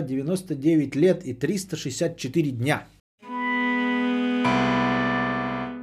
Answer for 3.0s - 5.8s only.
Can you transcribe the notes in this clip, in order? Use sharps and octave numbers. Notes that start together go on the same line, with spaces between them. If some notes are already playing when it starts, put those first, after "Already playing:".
G#3 B3 B5
C2 D5 B5 D7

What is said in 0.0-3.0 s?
99 лет и 364 дня.